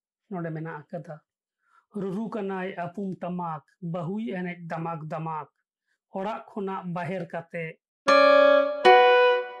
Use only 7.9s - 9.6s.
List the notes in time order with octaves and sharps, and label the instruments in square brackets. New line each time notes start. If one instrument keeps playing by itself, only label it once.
[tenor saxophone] C#4 [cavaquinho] D5
[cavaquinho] F#4 [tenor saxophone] B4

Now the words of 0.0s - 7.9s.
ᱱᱚᱰᱮ ᱢᱮᱱᱟᱜ ᱟᱠᱟᱫᱟ ᱨᱩᱨᱩ ᱠᱟᱱᱟᱭ ᱟᱯᱩᱢ ᱴᱟᱢᱟᱠ ᱵᱟᱹᱦᱩᱭ ᱮᱱᱮᱡ ᱫᱟᱢᱟᱠ ᱫᱟᱢᱟᱠ ᱚᱲᱟᱜ ᱠᱷᱚᱱᱟᱜ ᱵᱟᱦᱮᱨ ᱠᱟᱛᱮ